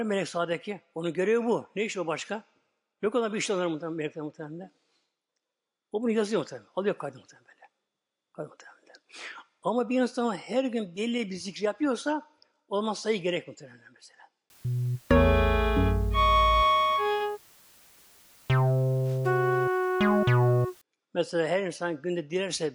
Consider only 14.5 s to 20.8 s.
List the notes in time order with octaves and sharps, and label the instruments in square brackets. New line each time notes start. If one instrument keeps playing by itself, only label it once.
[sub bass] B2
[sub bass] A1 [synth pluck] E2 A#4 C#5 [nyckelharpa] A3 G#4
[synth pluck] F#2
[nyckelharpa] D#5 C#6
G#4
[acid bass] C3
[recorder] F#4
[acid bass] G#3
B2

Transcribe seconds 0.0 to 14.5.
ya melek sağdaki. Onu görüyor bu. Ne iş o başka? Yok ona bir iş onlar muhtemelen melekler muhtemelen. O bunu yazıyor muhtemelen. Alıyor kaydı muhtemelen böyle. Kaydı muhtemelen. Ama bir insan her gün belli bir zikir yapıyorsa olmaz sayı gerek muhtemelen mesela.